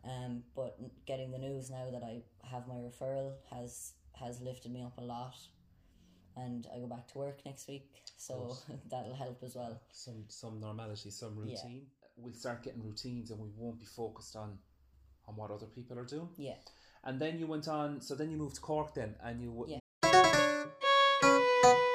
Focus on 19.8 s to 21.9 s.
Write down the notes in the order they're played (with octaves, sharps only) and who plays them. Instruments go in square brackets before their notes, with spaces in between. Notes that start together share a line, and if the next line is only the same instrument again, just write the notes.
[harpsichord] E4 [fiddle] C#5
[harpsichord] F#4
E4
D4
[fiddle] C#5
[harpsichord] C#4 [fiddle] B4
[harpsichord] B3